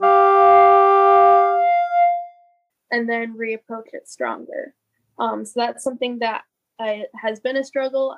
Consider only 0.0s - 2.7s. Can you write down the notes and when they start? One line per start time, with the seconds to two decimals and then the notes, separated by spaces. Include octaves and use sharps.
0.03 G4 F5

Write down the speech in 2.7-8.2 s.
and then reapproach it stronger. Um, so that's something that I, has been a struggle.